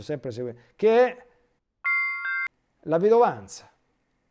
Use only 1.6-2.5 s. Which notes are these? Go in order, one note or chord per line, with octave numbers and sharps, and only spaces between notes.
C#6 F6 C7
G6